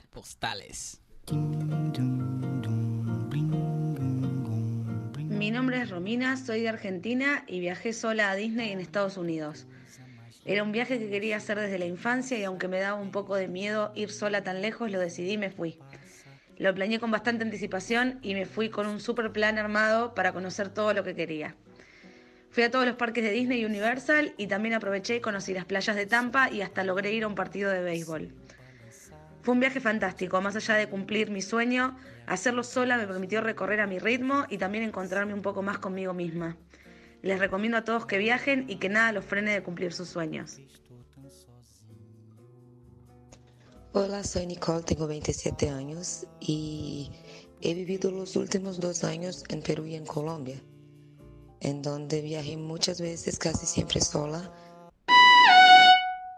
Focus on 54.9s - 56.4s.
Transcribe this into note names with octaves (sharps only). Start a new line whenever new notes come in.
B5
F#5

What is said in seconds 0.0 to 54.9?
Postales. Mi nombre es Romina, soy de Argentina y viajé sola a Disney en Estados Unidos. Era un viaje que quería hacer desde la infancia y aunque me daba un poco de miedo ir sola tan lejos, lo decidí y me fui. Lo planeé con bastante anticipación y me fui con un super plan armado para conocer todo lo que quería. Fui a todos los parques de Disney y Universal y también aproveché y conocí las playas de Tampa y hasta logré ir a un partido de béisbol. Fue un viaje fantástico, más allá de cumplir mi sueño, hacerlo sola me permitió recorrer a mi ritmo y también encontrarme un poco más conmigo misma. Les recomiendo a todos que viajen y que nada los frene de cumplir sus sueños. Hola, soy Nicole, tengo 27 años y he vivido los últimos dos años en Perú y en Colombia, en donde viajé muchas veces, casi siempre sola.